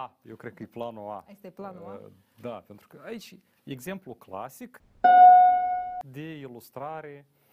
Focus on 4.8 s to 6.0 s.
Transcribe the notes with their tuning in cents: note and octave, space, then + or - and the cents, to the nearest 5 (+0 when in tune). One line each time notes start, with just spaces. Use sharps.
F#5 -25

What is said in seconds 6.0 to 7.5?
de ilustrare,